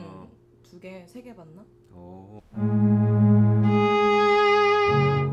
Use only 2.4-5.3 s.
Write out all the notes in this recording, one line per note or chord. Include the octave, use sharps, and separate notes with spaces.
A2 G#3
G#4
F#2 A2 C#3